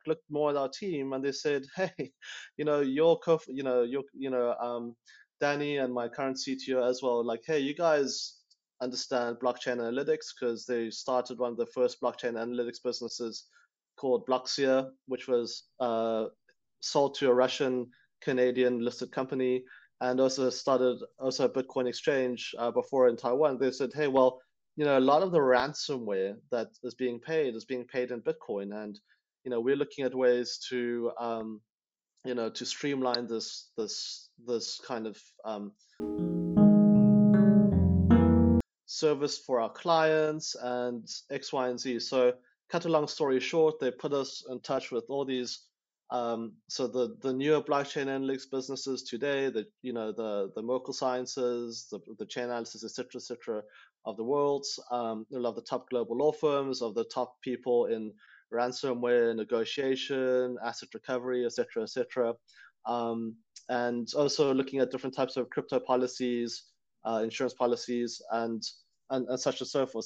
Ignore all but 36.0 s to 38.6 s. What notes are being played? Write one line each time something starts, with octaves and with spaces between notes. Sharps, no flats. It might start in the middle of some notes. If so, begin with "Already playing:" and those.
Already playing: A#3 D#4 G#4
F3
D#3 G#3
C3
G3
F2
E3 A#3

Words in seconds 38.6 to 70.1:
service for our clients and X, Y, and Z. So, cut a long story short, they put us in touch with all these um, so the the newer blockchain analytics businesses today, the you know the the Merkle Sciences, the the Chainalysis, etc., etc., of the world, um, of the top global law firms, of the top people in ransomware negotiation, asset recovery, etc., etc., um, and also looking at different types of crypto policies, uh, insurance policies, and, and and such and so forth.